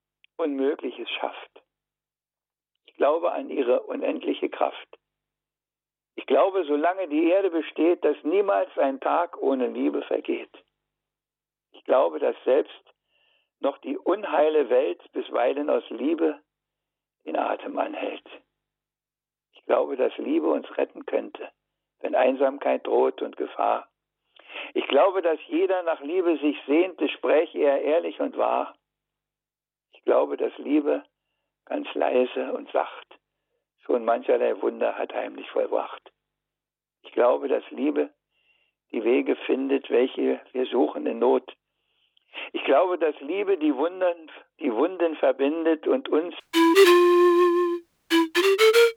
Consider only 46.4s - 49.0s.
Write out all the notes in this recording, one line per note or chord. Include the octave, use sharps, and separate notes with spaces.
E4
G4
F4
E4
F4
G4
A4
A#4